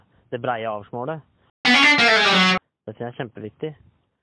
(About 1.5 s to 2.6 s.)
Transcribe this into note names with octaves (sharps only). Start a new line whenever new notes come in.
B3
C#4
D4
A#3
A3
G#3
G3
F#3